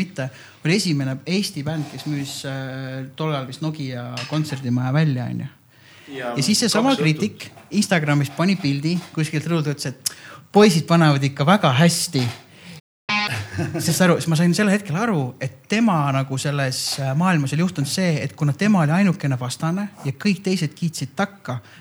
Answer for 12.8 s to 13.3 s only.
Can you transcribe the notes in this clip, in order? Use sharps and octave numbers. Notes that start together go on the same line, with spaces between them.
G#3